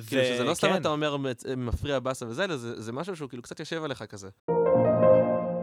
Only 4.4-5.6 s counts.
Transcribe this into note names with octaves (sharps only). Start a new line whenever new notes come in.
F3 A#4
C5
A#2
D#5
F3 C5